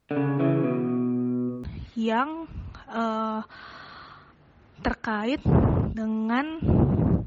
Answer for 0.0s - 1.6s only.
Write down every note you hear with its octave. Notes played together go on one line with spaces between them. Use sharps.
D3
C#3
C#3 E3
B2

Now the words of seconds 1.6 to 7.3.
yang eh, terkait dengan